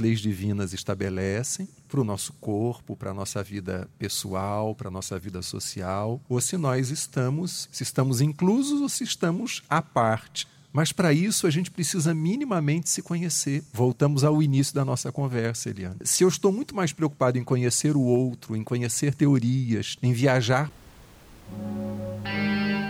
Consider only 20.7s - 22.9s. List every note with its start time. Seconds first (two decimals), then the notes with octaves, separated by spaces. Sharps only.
21.45 G#2 F#3 C#4
22.26 D#3 G3 G#3